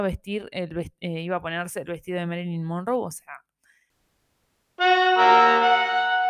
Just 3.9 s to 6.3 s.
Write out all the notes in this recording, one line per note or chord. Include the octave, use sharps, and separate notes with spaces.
F#4 F#5
A#3 A#5 E6
F#5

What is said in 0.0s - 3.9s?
a vestir el eh, iba a ponerse el vestido de Marilyn Monroe, o sea,